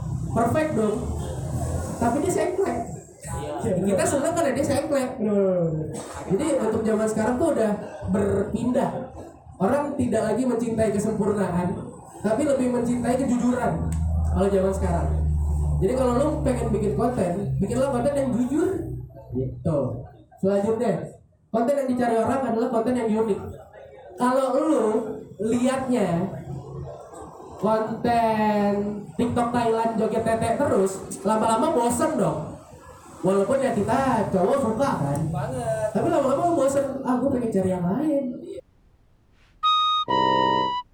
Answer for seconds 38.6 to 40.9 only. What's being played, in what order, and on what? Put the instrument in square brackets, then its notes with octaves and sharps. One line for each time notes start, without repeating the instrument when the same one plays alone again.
[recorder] D#6
[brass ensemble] C2 G#2 A#5 [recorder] B5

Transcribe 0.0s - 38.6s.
Perfect dong. Tapi dia sengklek. Kita seneng kan dia sengklek. Jadi untuk zaman sekarang tuh udah berpindah. Orang tidak lagi mencintai kesempurnaan tapi lebih mencintai kejujuran. Kalau zaman sekarang jadi kalau lu pengen bikin konten bikinlah konten yang jujur. Gitu. Selanjutnya konten yang dicari orang adalah konten yang unik. Kalau lu liatnya konten TikTok Thailand joget tete terus lama-lama bosen dong. Walaupun ya kita cowok suka kan. Tapi lama-lama bosen ah gue pengen cari yang lain.